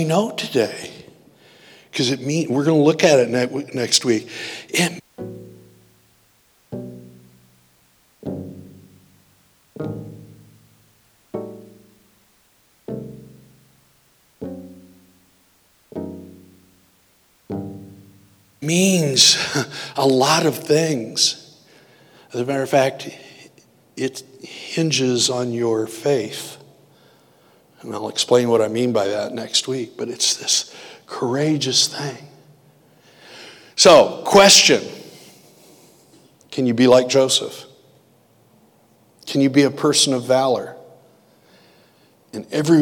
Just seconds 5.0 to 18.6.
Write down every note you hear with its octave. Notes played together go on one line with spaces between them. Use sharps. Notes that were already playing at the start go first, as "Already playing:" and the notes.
A1 A2 F#3 B3
B1 B2 G3
G1 F#2 D#3 G3 C4
A1 G2 D#3
A2 G3 D#4 F#4 A4
C2 C3 D#3 A3
F#2 F#3 C4
F#2 E3 A3 D#4
A1 G2 D#3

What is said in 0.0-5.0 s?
know today. Because it means, we're going to look at it next week. It